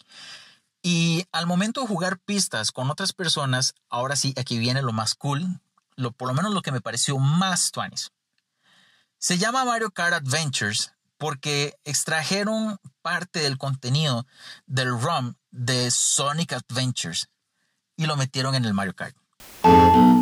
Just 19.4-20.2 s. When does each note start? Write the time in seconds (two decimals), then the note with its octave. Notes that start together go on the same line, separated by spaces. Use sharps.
19.64 F2 G#2 A5
19.94 B1